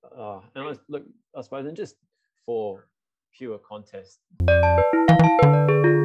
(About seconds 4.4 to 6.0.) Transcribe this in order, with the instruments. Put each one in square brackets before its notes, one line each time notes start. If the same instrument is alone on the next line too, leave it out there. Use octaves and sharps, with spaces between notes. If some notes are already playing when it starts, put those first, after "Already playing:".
Already playing: [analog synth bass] F2
[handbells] D5
A5
B4
E4
[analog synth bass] E3 [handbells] F5
[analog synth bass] E3
[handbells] A5
[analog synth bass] D3 [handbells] B4
[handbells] D5
G#4
F4